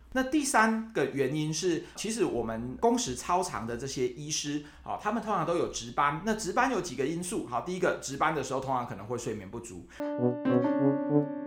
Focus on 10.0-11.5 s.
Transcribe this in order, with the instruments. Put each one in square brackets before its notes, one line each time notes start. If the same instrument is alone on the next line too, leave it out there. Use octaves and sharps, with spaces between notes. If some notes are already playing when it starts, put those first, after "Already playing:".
Already playing: [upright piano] D4
[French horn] B2
[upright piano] C4
[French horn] B2 [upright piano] C#4
[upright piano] D4
[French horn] C#3
D3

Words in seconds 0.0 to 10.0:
那第三个原因是，其实我们工时超长的这些医师，啊，他们通常都有值班。那值班有几个因素，好，第一个值班的时候通常可能会睡眠不足。